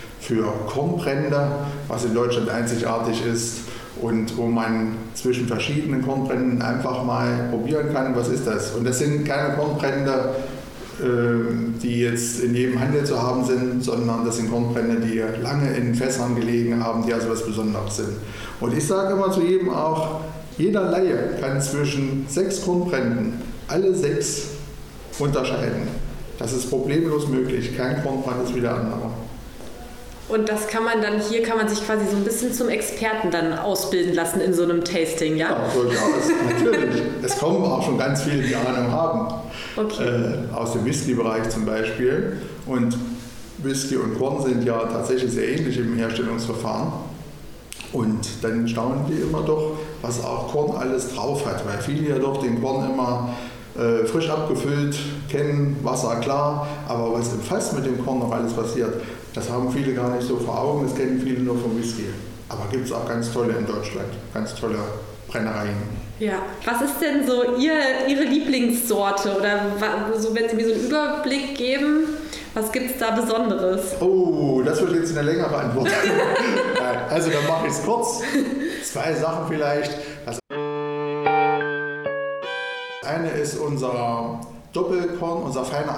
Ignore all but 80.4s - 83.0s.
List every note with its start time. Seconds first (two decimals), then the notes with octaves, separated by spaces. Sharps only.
80.50 D3
81.26 A#4 G5
81.61 G6
82.06 C#5
82.42 B4 G5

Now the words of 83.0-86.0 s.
eine ist unser Doppelkorn, unser feiner